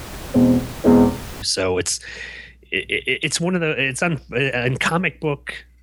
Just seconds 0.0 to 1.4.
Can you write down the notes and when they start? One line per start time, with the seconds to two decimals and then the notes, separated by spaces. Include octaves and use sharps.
0.34 E2 B2 G#3 C4
0.84 E2 B2 G#3 C4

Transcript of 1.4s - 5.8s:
So it's it, it- it's one of the it's on in comic book